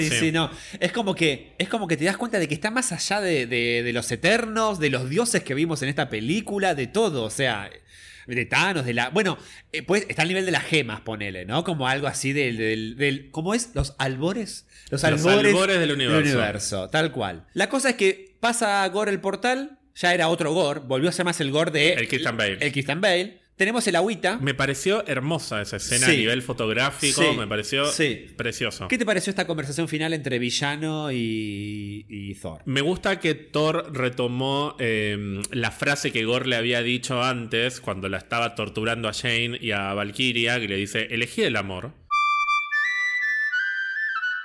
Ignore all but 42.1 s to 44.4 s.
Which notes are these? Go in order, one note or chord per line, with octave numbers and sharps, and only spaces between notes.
D6
D6
A6
B6
A6
F#6
G6
A6
G6
E6
F#6